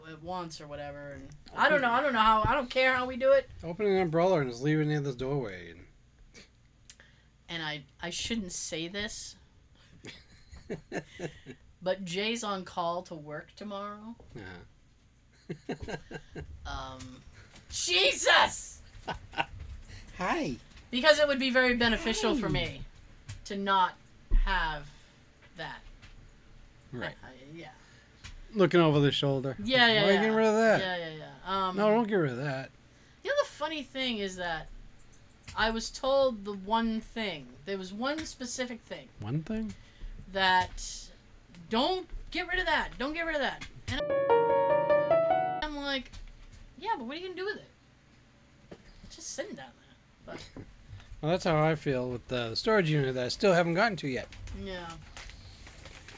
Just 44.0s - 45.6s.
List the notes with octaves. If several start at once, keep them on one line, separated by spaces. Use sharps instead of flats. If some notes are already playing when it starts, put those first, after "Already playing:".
Already playing: D5
C#5
A#4
C#5
D5
D5
E5
F#5